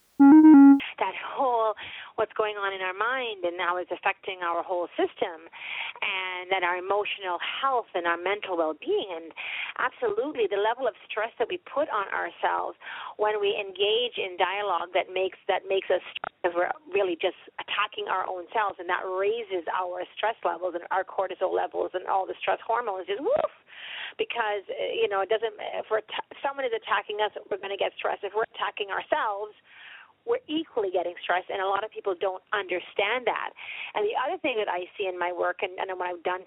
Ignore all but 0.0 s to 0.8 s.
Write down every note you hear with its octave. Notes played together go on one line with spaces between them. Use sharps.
C#4
D#4
D#4
C#4